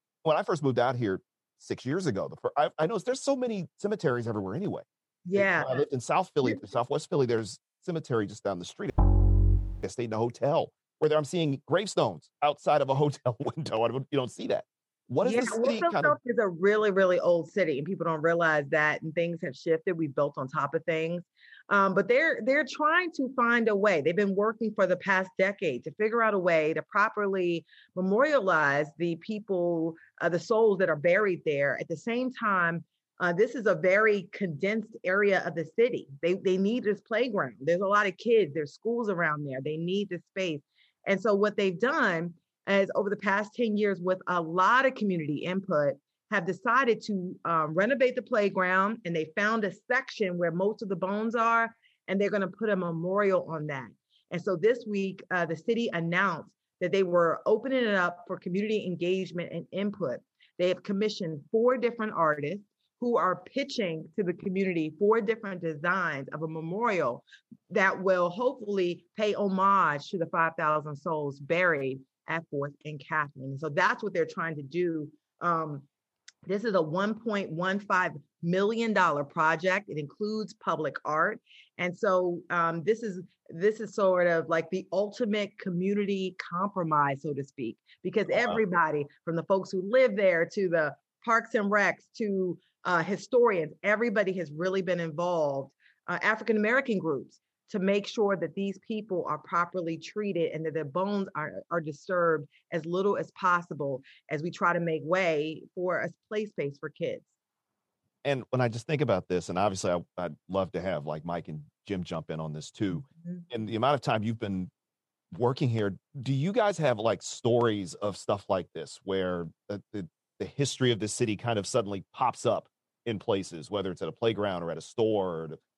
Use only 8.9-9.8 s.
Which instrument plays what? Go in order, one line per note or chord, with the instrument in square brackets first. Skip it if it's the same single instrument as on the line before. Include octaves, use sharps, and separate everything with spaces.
[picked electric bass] F#1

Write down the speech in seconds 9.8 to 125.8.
I stayed in a hotel where i'm seeing gravestones outside of a hotel window. You don't see that. What is yeah, the city kind of- is a really, really old city, and people don't realize that. And things have shifted. We built on top of things, um, but they're they're trying to find a way. They've been working for the past decade to figure out a way to properly memorialize the people, uh, the souls that are buried there. At the same time, uh, this is a very condensed area of the city. They they need this playground. There's a lot of kids. There's schools around there. They need the space. And so what they've done as over the past 10 years with a lot of community input have decided to um, renovate the playground and they found a section where most of the bones are and they're going to put a memorial on that and so this week uh, the city announced that they were opening it up for community engagement and input they have commissioned four different artists who are pitching to the community four different designs of a memorial that will hopefully pay homage to the 5,000 souls buried at Fourth and Catherine. So that's what they're trying to do. Um, this is a $1.15 million project. It includes public art. And so um, this is this is sort of like the ultimate community compromise, so to speak, because everybody from the folks who live there to the parks and recs to uh, historians, everybody has really been involved. Uh, African American groups to make sure that these people are properly treated and that their bones are, are disturbed as little as possible as we try to make way for a play space for kids. And when I just think about this, and obviously I, would love to have like Mike and Jim jump in on this too. Mm-hmm. And the amount of time you've been working here, do you guys have like stories of stuff like this where the, the, the history of the city kind of suddenly pops up in places, whether it's at a playground or at a store or